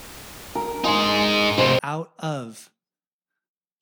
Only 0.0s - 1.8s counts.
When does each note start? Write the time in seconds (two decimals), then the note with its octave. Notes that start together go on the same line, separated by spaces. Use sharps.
0.55 A#4
0.84 D#4 G#4 C6
1.58 C3 A3 C5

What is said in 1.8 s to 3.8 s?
out of